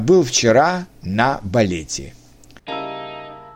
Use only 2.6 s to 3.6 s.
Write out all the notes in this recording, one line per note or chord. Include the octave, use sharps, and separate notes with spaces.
C#3 G3 A#3 D#4 E4 A5 E6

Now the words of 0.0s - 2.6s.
был вчера на балете.